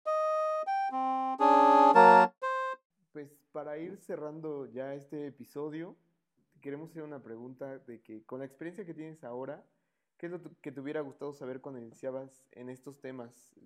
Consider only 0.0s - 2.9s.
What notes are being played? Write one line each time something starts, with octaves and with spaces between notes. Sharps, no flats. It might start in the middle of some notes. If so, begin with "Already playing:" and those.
D#5
G5
C4
C#4 D4 G#4
F#3 A#3 A#4 A5
C5